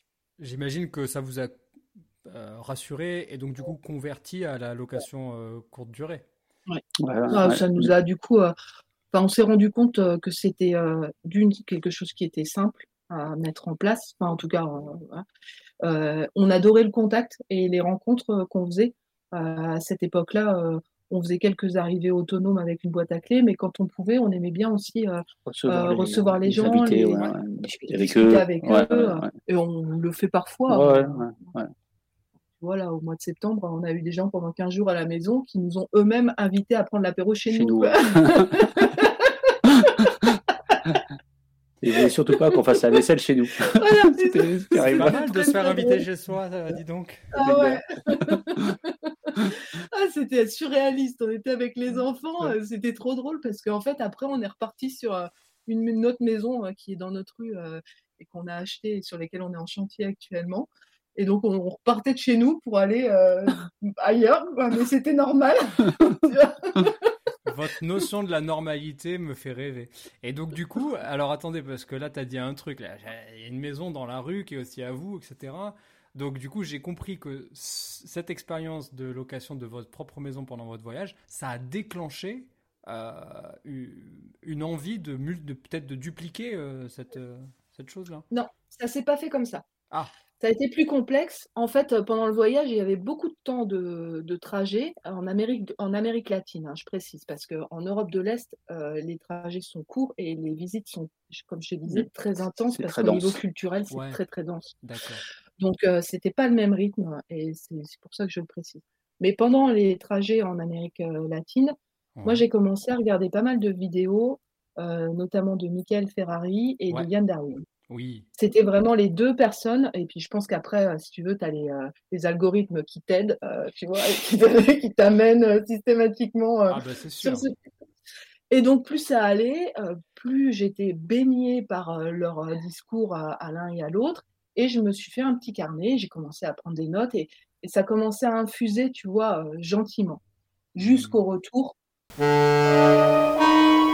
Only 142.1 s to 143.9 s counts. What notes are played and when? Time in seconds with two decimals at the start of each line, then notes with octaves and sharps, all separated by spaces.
142.20 D3
142.67 D4 D#5
143.39 D#4 B5 C#6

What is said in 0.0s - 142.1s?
j'imagine que ça vous a euh, rassuré et donc du coup converti à la location euh, courte durée. Oui, ah, ça nous a du coup, enfin, on s'est rendu compte que c'était d'une quelque chose qui était simple à mettre en place. Enfin, en tout cas, on adorait le contact et les rencontres qu'on faisait à cette époque-là, euh, on faisait quelques arrivées autonomes avec une boîte à clés, mais quand on pouvait, on aimait bien aussi euh, recevoir, les, euh, gens, discuter avec eux, et on le fait parfois. Voilà, au mois de septembre, on a eu des gens pendant 15 jours à la maison qui nous ont eux-mêmes invités à prendre l'apéro chez, nous. Et surtout pas qu'on fasse la vaisselle chez nous. C'était pas mal de se faire inviter chez soi, dis donc. Ah ouais. ah, c'était surréaliste. On était avec les enfants. Euh, c'était trop drôle parce qu'en fait, après, on est reparti sur euh, une, autre maison euh, qui est dans notre rue et qu'on a acheté et sur lesquelles on est en chantier actuellement. Et donc, on repartait de chez nous pour aller ailleurs, mais c'était normal. Votre notion de la normalité me fait rêver. Et donc, du coup, alors attendez, parce que là, tu as dit un truc. Là, il y a une maison dans la rue qui est aussi à vous, etc. Donc du coup, j'ai compris que cette expérience de location de votre propre maison pendant votre voyage, ça a déclenché euh, une envie de, de peut-être de dupliquer euh, cette, euh, cette chose-là. Non, ça s'est pas fait comme ça. Ah. Ça a été plus complexe. En fait, pendant le voyage, il y avait beaucoup de temps de, de trajet en Amérique, en Amérique latine, hein, je précise, parce qu'en Europe de l'Est, les trajets sont courts et les visites sont, comme je te disais, très intenses parce qu'au niveau culturel, c'est très très dense. Donc, euh, c'était pas le même rythme et c'est pour ça que je le précise. Mais pendant les trajets en Amérique euh, latine, moi, j'ai commencé à regarder pas mal de vidéos, euh, notamment de Michael Ferrari et de Yann Darwin. Oui. C'était vraiment les deux personnes. Et puis, je pense qu'après, si tu veux, tu as les, les, algorithmes qui t'aident, tu vois, qui t'amènent systématiquement ah bah, sur ce... Et donc, plus ça allait, plus j'étais baignée par leur discours à l'un et à l'autre. Et je me suis fait un petit carnet, j'ai commencé à prendre des notes et, et ça commençait à infuser, tu vois, euh, gentiment, jusqu'au mmh. retour